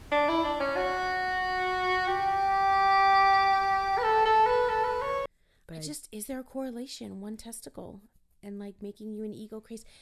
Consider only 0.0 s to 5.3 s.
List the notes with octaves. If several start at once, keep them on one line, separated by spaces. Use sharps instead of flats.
D4
E4
D4
C#4
F#4
G4
B4
A4
A4
B4
A4
B4
C#5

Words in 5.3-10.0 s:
but I just is there a correlation one testicle and like making you an ego craze?